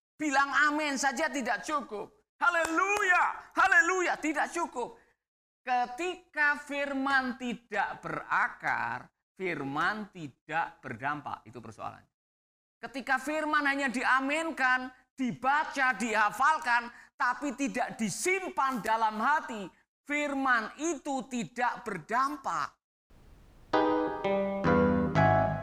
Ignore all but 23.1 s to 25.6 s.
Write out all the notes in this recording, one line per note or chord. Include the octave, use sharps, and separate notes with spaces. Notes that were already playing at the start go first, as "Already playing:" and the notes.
D#4 G4 G#4 B4
G3
E2 G2 B4 F5
G#1 E5 F#5 G#5